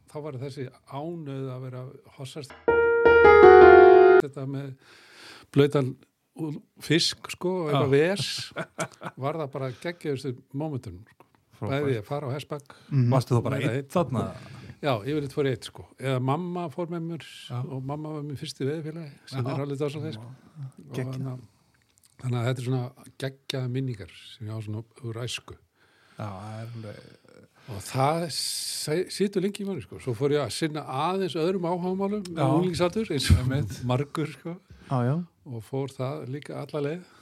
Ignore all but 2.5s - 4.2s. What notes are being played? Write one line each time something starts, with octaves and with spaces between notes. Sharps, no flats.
A#4
A#4
G#4
F#4
F4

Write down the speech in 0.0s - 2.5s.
þá var þessi ánöð að vera hossast